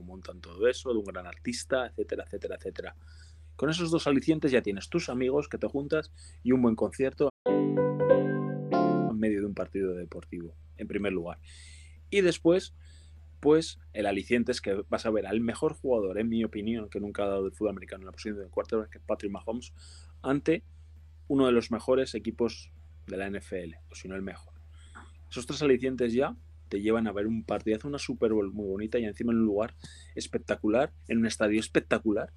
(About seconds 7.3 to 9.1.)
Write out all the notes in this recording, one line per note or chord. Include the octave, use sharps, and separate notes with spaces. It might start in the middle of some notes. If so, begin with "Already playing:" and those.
D3 G3 B3 B4
B4
B4
D3 G3 B3 C5
D3 F#3 A3 C4 F4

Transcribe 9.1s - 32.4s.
en medio de un partido deportivo, en primer lugar. Y después, pues el aliciente es que vas a ver al mejor jugador, en mi opinión, que nunca ha dado el fútbol americano en la posición de quarterback, que es Patrick Mahomes, ante uno de los mejores equipos de la NFL, o si no el mejor. Esos tres alicientes ya te llevan a ver un partidazo, una Super Bowl muy bonita y encima en un lugar espectacular, en un estadio espectacular.